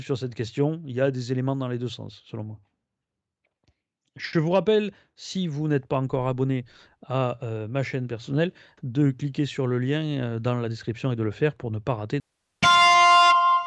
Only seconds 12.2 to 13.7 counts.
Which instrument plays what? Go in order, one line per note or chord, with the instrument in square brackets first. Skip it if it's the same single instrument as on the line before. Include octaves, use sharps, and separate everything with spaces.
[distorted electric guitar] F5 [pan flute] C6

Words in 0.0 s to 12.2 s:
sur cette question. Il y a des éléments dans les deux sens, selon moi. Je vous rappelle, si vous n'êtes pas encore abonné à euh, ma chaîne personnelle, de cliquer sur le lien euh, dans la description et de le faire pour ne pas rater